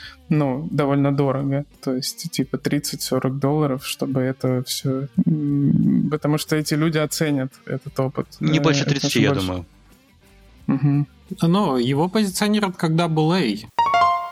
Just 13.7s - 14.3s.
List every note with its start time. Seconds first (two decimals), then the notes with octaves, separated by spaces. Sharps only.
13.79 A#5
13.86 C#6
13.94 F5
14.01 C6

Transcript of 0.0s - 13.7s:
ну, довольно дорого. То есть, типа 30-40 долларов, чтобы это все... Потому что эти люди оценят этот опыт. Не больше 30, я больше. думаю. Угу. Но его позиционируют как AA.